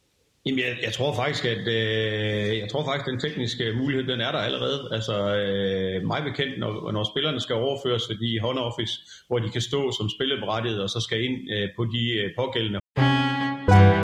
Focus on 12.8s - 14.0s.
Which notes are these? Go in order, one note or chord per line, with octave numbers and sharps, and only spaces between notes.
C3 C#4
G2 E3 G3 B4 F#5